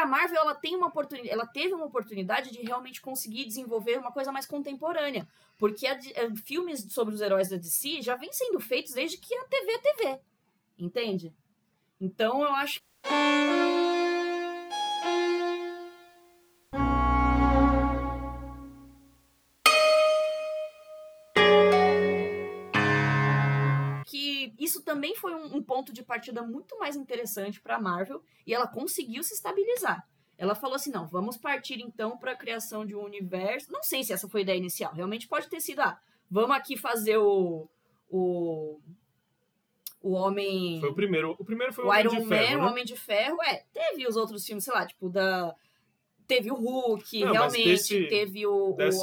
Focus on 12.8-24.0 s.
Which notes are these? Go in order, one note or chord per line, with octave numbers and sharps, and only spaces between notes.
D4 C#5
F4
G#5
F4
B1 C#4
D#5
F#2 G#4 D5 G#5 A#6 D7
F#4
G#2 C#3 A6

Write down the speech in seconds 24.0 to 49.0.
que isso também foi um, um ponto de partida muito mais interessante para a Marvel e ela conseguiu se estabilizar. Ela falou assim: não, vamos partir então para a criação de um universo. Não sei se essa foi a ideia inicial, realmente pode ter sido, ah, vamos aqui fazer o. o o Homem. Foi o primeiro. O primeiro foi o, o Homem Iron de Man, Ferro, o né? Homem de Ferro, é. Teve os outros filmes, sei lá, tipo, da. Teve o Hulk, Não, realmente, desse- teve o, o